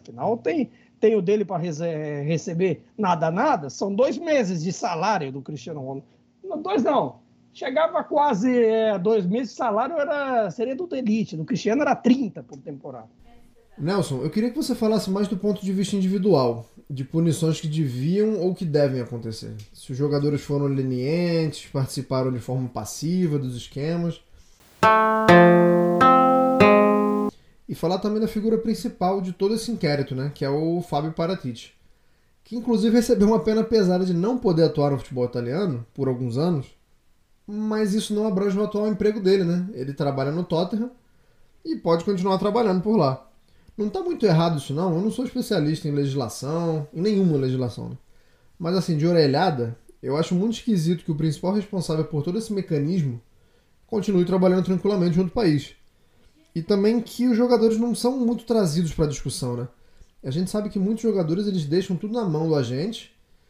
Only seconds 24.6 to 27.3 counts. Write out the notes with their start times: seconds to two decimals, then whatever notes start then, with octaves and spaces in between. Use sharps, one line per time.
24.83 A3
25.28 F3
26.01 C4
26.60 G#3